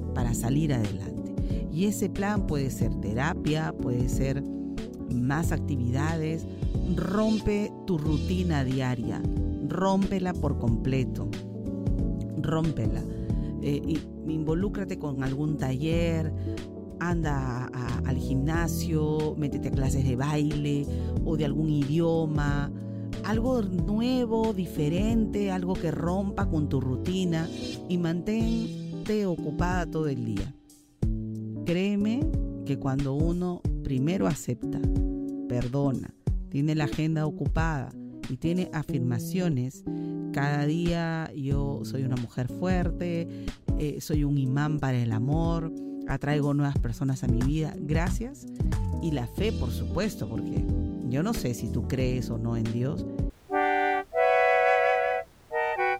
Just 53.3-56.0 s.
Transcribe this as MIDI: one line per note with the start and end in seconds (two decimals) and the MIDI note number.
53.50 53.98 62
53.50 53.98 67
53.50 53.98 78
54.14 55.18 71
54.14 55.18 73
54.14 55.18 76
54.14 55.18 78
55.51 55.74 70
55.51 55.74 75
55.51 55.74 78
55.51 55.74 81
55.76 55.93 66
55.76 55.93 71
55.76 55.93 79